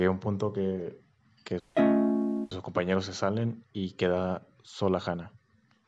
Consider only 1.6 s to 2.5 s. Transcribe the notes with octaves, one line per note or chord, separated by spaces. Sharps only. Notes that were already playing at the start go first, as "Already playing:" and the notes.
A3 C#4 F4 D#5 E5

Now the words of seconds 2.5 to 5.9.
sus compañeros se salen y queda sola Hannah.